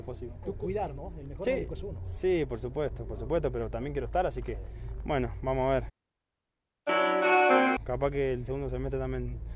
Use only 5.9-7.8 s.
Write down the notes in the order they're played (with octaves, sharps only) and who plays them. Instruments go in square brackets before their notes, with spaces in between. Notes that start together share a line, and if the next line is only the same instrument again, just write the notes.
[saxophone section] F#3 D4 E4
D4 F#4
A#2 C4